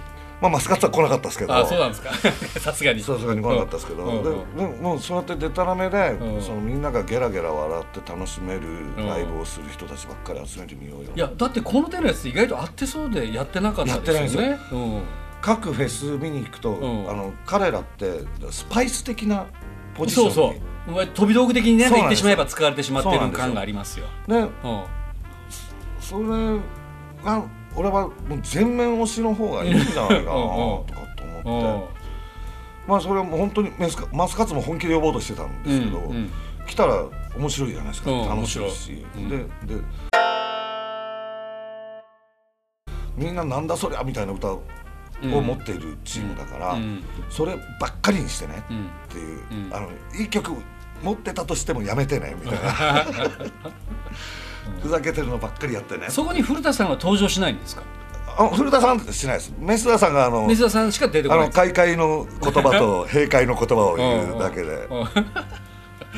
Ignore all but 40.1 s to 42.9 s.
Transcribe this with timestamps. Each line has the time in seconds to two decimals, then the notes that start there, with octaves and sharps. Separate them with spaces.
40.13 C3 A3 A#4 F5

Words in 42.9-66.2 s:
みんななんだそりゃみたいな歌を持っているチームだから、うん。そればっかりにしてね、うん。っていう、うん。あのいい曲持ってたとしてもやめてねみたいな。ふざけてるのばっかりやってね。そこに古田さんは登場しないんですか？あ古田さんしないです。メスダさんがあの水田さんしか出てこあないの開会の言葉と 閉会の言葉を言うだけで。